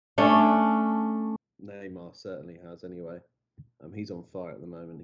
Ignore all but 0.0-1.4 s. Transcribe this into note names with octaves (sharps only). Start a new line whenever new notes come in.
A3 C#4 D4